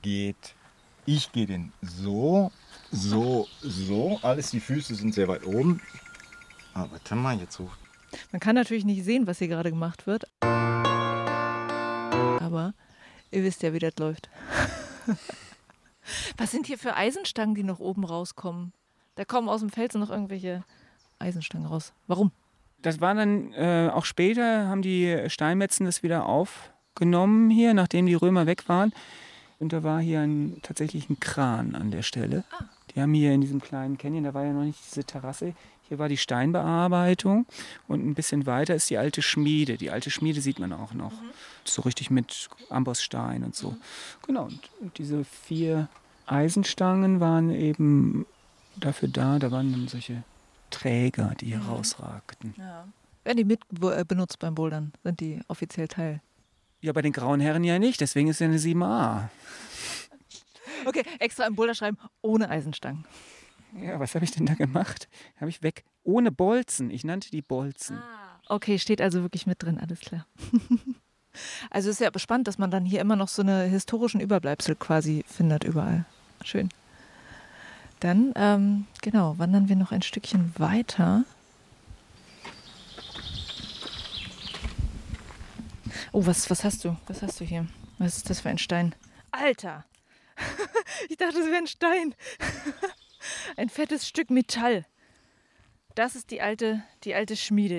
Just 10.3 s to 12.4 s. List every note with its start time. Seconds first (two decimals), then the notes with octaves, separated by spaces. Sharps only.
10.42 A#2 D4
10.85 C#5
11.27 D4
11.69 D4
12.12 B2 E4